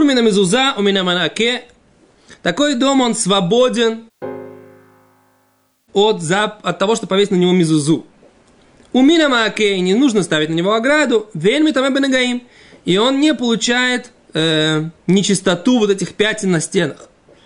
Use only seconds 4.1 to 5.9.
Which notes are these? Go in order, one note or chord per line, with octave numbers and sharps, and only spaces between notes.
G#1 F#3 G#4 C5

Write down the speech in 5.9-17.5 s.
от, зап, от того, что повесить на него мезузу. У меня мааке не нужно ставить на него ограду. Вельми там бенагаим. И он не получает э, нечистоту вот этих пятен на стенах.